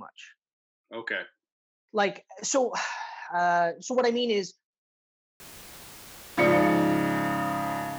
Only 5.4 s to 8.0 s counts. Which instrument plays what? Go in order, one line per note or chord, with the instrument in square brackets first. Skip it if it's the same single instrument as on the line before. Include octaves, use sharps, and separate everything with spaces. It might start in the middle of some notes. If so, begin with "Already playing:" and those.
[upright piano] G#2 C#3 F3 D5 C#7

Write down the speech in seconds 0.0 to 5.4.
much Okay. like so uh so what i mean is